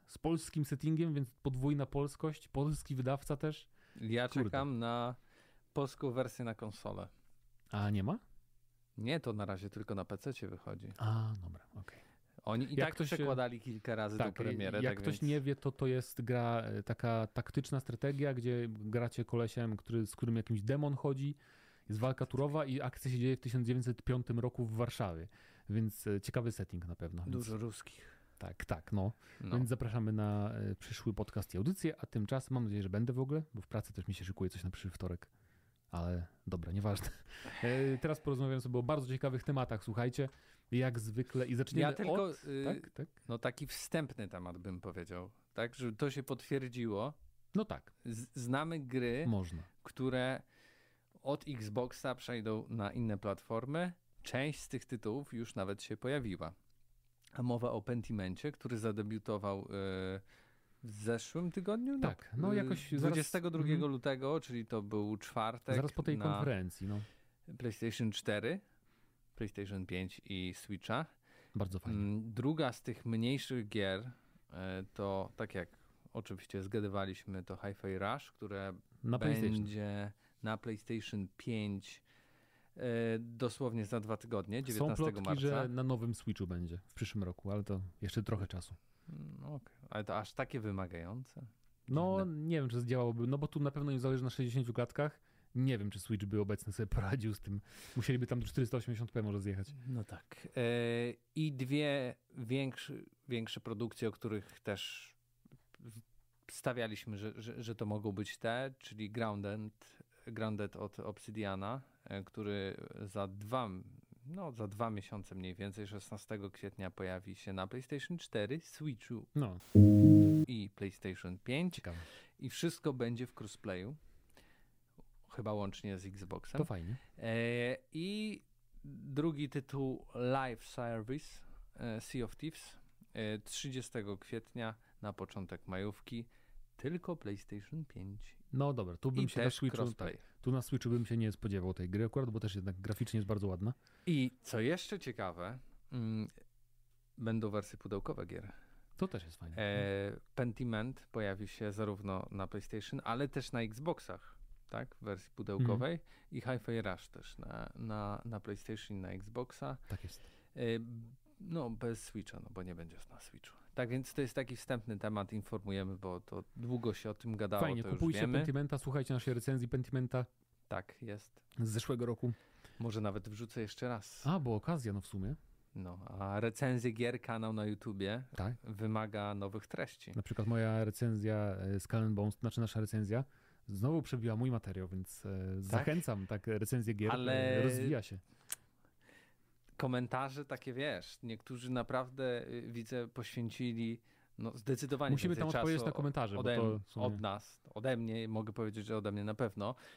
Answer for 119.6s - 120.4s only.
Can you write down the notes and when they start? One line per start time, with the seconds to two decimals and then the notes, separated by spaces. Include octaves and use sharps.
119.75 G#2
120.03 D#3